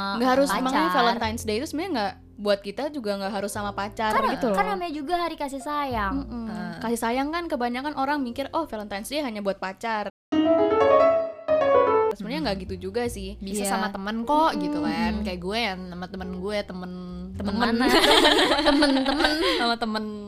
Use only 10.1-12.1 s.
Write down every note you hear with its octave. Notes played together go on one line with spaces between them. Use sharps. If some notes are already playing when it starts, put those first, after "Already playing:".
D#4
E4
G#4
A4
C#5
D#5
E5
D#5
C#5
B4
A4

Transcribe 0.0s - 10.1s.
nggak harus pacar. makanya Valentine's Day itu sebenarnya nggak buat kita juga nggak harus sama pacar kan, gitu loh. kan namanya juga hari kasih sayang. Mm-mm. Ah. kasih sayang kan kebanyakan orang mikir oh Valentine's Day hanya buat pacar.